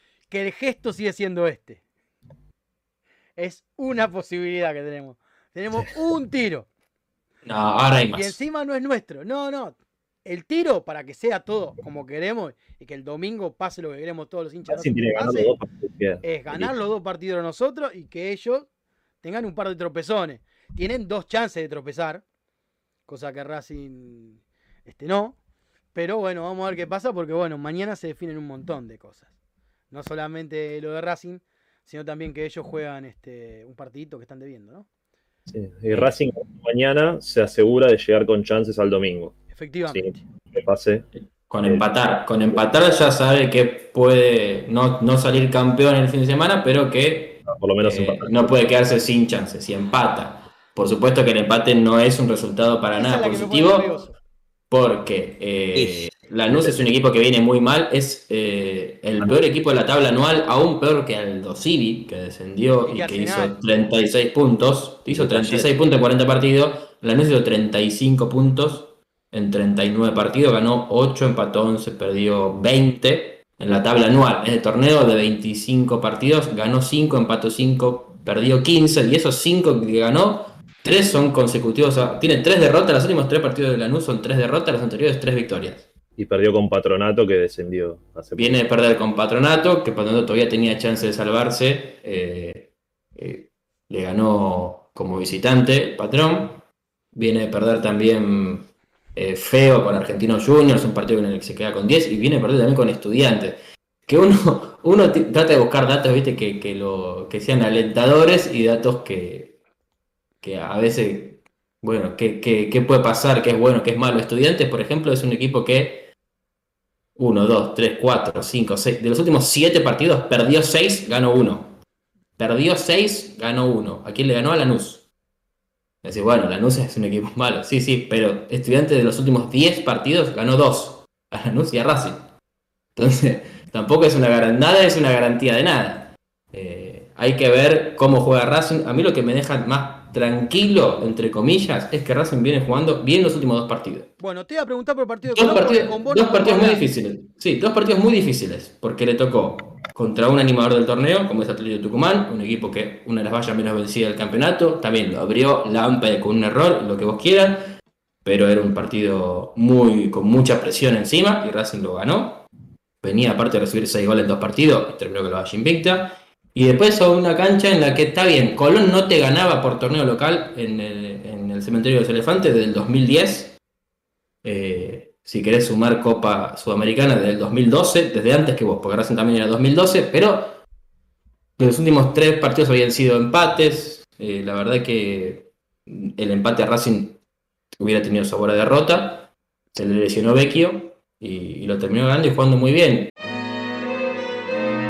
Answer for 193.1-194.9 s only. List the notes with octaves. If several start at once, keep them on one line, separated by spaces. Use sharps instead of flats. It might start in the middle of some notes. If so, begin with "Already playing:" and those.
A2 F#3 B3 D#5
C5
B4
B2 A3 D#4 C5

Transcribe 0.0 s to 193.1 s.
Que el gesto sigue siendo este. Es una posibilidad que tenemos. Tenemos un tiro. No, ahora hay más. Y encima no es nuestro. No, no. El tiro, para que sea todo como queremos y que el domingo pase lo que queremos todos los hinchas, es ganar los dos partidos nosotros y que ellos tengan un par de tropezones. Tienen dos chances de tropezar, cosa que Racing este, no. Pero bueno, vamos a ver qué pasa porque bueno, mañana se definen un montón de cosas. No solamente lo de Racing, sino también que ellos juegan este, un partidito que están debiendo, ¿no? Sí. Y Racing mañana se asegura de llegar con chances al domingo. Efectivamente. que pase. Con empatar. Con empatar ya sabe que puede no, salir campeón el fin de semana, pero que por lo menos eh, no puede quedarse sin chances. Si empata. Por supuesto que el empate no es un resultado para nada positivo. Porque eh, Lanús es un equipo que viene muy mal, es eh, el peor equipo de la tabla anual, aún peor que Aldo Civi, que descendió y, que hizo 36 puntos. Hizo 36 puntos en 40 partidos. Lanús hizo 35 puntos en 39 partidos, ganó 8, empató 11, perdió 20 en la tabla anual. En el torneo de 25 partidos, ganó 5, empató 5, perdió 15, y esos 5 que ganó Tres son consecutivos. tiene tres derrotas. Los últimos tres partidos de Lanús son tres derrotas. Los anteriores tres victorias. Y perdió con Patronato que descendió hace Viene de perder con Patronato, que Patronato todavía tenía chance de salvarse. Eh, eh, le ganó como visitante Patrón. Viene de perder también eh, Feo con Argentinos Juniors, un partido en el que se queda con 10. Y viene de perder también con Estudiantes. Que uno, uno trata de buscar datos, viste, que, que, lo, que sean alentadores y datos que, que a veces bueno, ¿qué, qué, qué puede pasar? ¿Qué es bueno? ¿Qué es malo? Estudiantes, por ejemplo, es un equipo que 1, 2, 3, 4, 5, 6, de los últimos 7 partidos perdió 6, ganó 1. Perdió 6, ganó 1. ¿A quién le ganó? A Lanús. Decís, bueno, Lanús es un equipo malo. Sí, sí, pero Estudiantes de los últimos 10 partidos ganó 2. A Lanús y a Racing. Entonces, tampoco es una garantía, es una garantía de nada. Eh, hay que ver cómo juega Racing. A mí lo que me deja más tranquilo, entre comillas, es que Racing viene jugando bien los últimos dos partidos. Bueno, te iba a preguntar por el partido de Dos Colón, partidos, con vos dos partidos muy difíciles. Sí, dos partidos muy difíciles. Porque le tocó contra un animador del torneo, como es Atlético Tucumán, un equipo que una de las vallas menos vencidas del campeonato. También lo abrió Lampe con un error, lo que vos quieras. Pero era un partido muy con mucha presión encima y Racing lo ganó. Venía aparte de recibir 6 goles en dos partidos y terminó con la valla invicta. Y después a una cancha en la que está bien, Colón no te ganaba por torneo local en el, en el cementerio de los elefantes desde el 2010. Eh, si querés sumar Copa Sudamericana desde el 2012, desde antes que vos, porque Racing también era 2012, pero los últimos tres partidos habían sido empates. eh, la verdad que el empate a Racing hubiera tenido sabor a derrota. Se le lesionó Vecchio y, y lo terminó ganando y jugando muy bien.